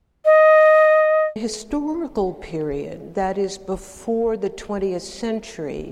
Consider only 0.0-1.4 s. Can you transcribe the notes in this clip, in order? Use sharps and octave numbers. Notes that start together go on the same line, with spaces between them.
D#5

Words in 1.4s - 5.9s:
historical period, that is before the 20th century,